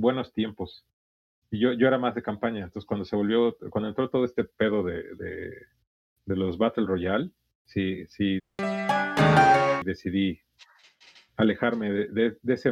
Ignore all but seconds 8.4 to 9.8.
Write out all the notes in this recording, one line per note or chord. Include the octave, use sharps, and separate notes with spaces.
G3 E5
D4 G#5
D#2 A2 D#3 F#3 G#3 D4
C#3 C#4 F4 G5
C#5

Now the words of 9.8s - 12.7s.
decidí alejarme de, de, de ese